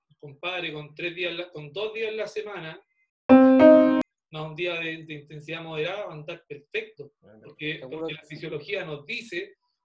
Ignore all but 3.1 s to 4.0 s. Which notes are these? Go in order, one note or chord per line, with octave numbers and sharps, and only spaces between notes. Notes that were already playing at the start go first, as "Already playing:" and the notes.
C4
D#4